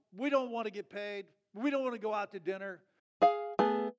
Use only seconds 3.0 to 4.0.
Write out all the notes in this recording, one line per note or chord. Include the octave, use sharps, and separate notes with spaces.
G#4 F5
A3 B3 G#4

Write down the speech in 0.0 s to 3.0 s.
we don't want to get paid. We don't want to go out to dinner.